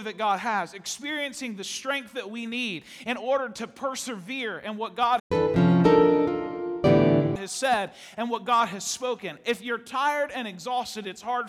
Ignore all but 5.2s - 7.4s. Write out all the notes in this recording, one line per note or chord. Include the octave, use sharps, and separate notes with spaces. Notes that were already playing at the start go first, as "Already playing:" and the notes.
E3 D4 A4 B4
C3 F3 C#4
D4 D#4 A4 A#4
F4
A2 D3 E3 B3 G4 D5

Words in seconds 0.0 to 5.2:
that God has, experiencing the strength that we need in order to persevere in what God